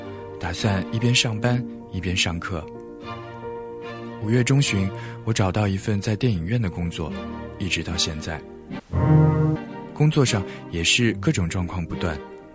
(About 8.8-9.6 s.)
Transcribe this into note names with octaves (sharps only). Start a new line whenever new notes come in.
F2 C3 D#3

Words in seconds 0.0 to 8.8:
打算一边上班一边上课。五月中旬，我找到一份在电影院的工作，一直到现在，